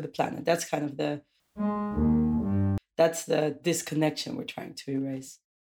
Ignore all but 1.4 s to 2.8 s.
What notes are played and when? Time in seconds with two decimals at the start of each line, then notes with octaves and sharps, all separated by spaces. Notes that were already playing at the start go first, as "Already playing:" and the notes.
1.57 G#3
1.92 D#2
2.41 G2